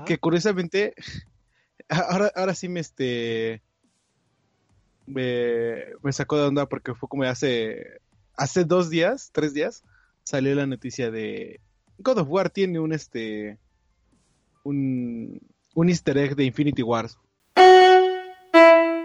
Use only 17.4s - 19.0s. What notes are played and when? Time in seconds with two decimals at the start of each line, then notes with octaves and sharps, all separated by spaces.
17.57 F#4
18.54 E4